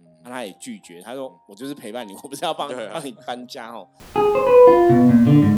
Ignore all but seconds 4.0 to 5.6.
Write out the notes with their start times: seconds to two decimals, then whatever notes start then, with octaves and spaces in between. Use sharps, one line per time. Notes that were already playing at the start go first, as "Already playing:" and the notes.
4.16 G#4
4.35 C5
4.47 B4
4.67 F4
4.89 B2
5.09 A#2
5.27 D3
5.42 G#2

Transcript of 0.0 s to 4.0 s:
他也拒绝。他说我就是陪伴你，我不是要帮 帮你搬家哦。